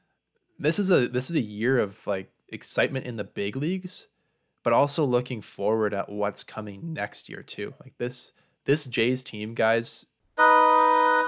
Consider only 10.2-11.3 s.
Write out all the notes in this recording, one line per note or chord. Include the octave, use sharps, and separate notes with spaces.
D#4 B4 D#5